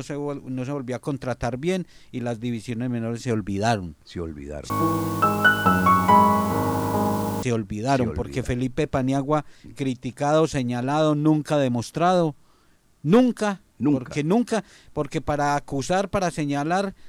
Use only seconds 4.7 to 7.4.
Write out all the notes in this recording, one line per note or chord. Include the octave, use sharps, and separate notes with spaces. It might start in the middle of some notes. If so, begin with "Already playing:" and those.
Already playing: G#1 C#6
E3
G#3 E6
F#6
F#2 E6
C#6
G#3 B5
G#1
G#3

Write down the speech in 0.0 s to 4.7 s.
se, no se volvió a contratar bien y las divisiones menores se olvidaron. Se olvidaron.